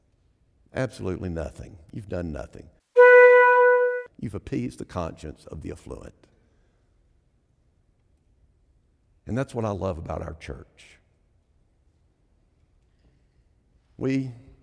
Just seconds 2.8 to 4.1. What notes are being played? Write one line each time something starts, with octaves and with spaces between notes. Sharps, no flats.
B4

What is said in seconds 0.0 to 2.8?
Absolutely nothing. You've done nothing.